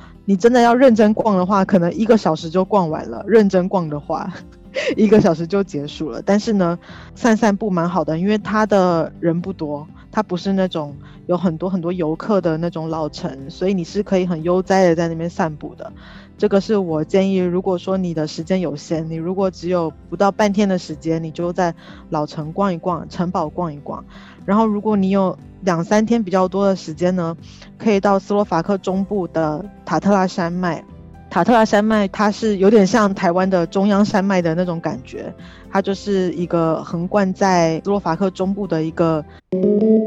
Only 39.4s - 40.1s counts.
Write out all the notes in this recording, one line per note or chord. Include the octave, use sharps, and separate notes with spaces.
F#3
G#3
A3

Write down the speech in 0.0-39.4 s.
你真的要认真逛的话，可能一个小时就逛完了。认真逛的话，一个小时就结束了。但是呢，散散步蛮好的，因为它的人不多，它不是那种有很多很多游客的那种老城，所以你是可以很悠哉的在那边散步的。这个是我建议，如果说你的时间有限，你如果只有不到半天的时间，你就在老城逛一逛，城堡逛一逛。然后，如果你有两三天比较多的时间呢，可以到斯洛伐克中部的塔特拉山脉。塔特拉山脉它是有点像台湾的中央山脉的那种感觉，它就是一个横贯在斯洛伐克中部的一个